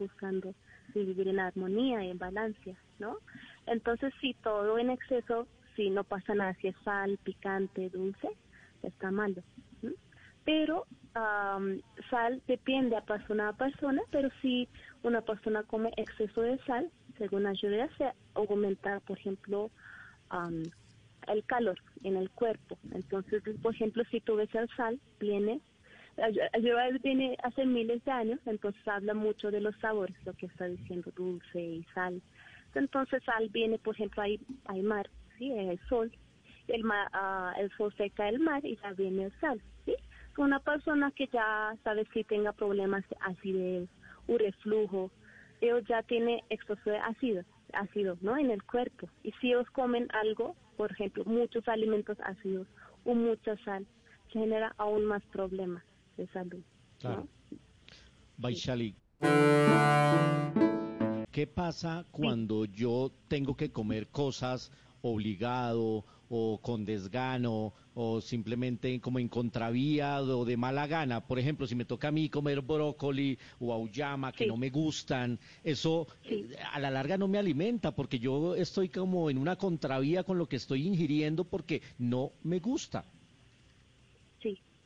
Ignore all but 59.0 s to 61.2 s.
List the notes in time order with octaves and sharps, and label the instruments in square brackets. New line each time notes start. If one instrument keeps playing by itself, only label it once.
[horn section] D3 [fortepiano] E3
[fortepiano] A3 E4
E3
A3 E4
A2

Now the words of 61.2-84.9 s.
¿qué pasa cuando yo tengo que comer cosas obligado o con desgano o simplemente como en contravía o de mala gana? Por ejemplo, si me toca a mí comer brócoli o auyama que Sí. no me gustan, eso Sí. eh, a la larga no me alimenta porque yo estoy como en una contravía con lo que estoy ingiriendo porque no me gusta. Sí.